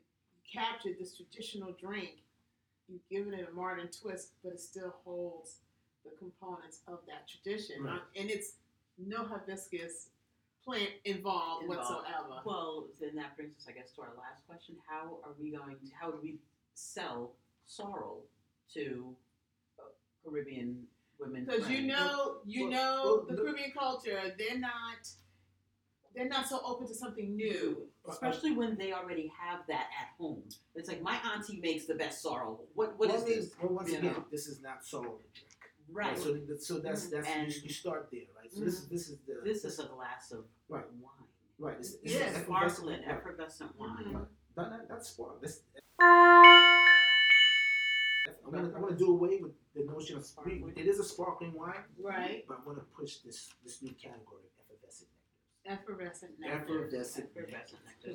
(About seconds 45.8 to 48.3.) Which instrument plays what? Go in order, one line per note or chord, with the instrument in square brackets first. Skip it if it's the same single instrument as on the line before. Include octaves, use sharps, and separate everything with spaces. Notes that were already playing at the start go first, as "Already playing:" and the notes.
[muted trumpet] F4 [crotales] A6
[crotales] C#7 F#7
A6
C#7 F#7